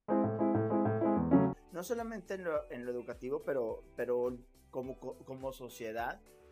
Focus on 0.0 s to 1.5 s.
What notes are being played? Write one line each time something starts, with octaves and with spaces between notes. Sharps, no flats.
G#3 C4 E4
A2
G#3 C4 E4
A2
G#3 C4 E4
A2
G#3 C4 E4
E2
C#3 F#3 A3 C#4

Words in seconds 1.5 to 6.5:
no solamente en lo, en lo educativo, pero, pero como, como sociedad,